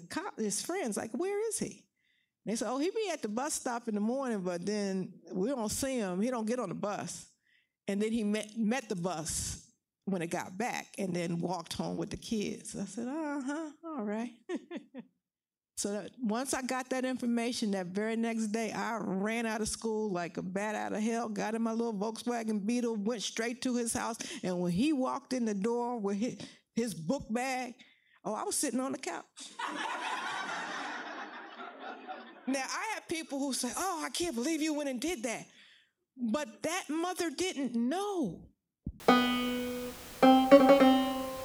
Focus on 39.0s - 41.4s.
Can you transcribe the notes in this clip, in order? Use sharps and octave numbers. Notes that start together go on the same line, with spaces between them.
B3
C4
C#4
C4
C#4
C4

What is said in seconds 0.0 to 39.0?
cop, his friends, like, where is he? And they said, oh, he be at the bus stop in the morning, but then we don't see him. He don't get on the bus. And then he met, met the bus when it got back and then walked home with the kids. I said, uh-huh, all right. so once I got that information that very next day, I ran out of school like a bat out of hell, got in my little Volkswagen Beetle, went straight to his house. And when he walked in the door with his, his book bag, oh, I was sitting on the couch. now, I have people who say, oh, I can't believe you went and did that. But that mother didn't know.